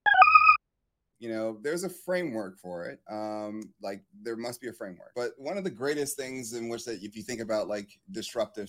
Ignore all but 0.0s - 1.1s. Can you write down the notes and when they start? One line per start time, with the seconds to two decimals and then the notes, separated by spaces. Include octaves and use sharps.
0.06 G#5
0.14 F#5
0.22 D#6